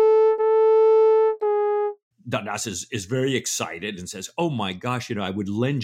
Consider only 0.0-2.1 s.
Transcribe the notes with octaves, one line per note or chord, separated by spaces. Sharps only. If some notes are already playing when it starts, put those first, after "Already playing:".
Already playing: A4
A4
G#4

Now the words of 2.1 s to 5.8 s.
Dundas is, is very excited and says, "Oh my gosh, you know, I would lend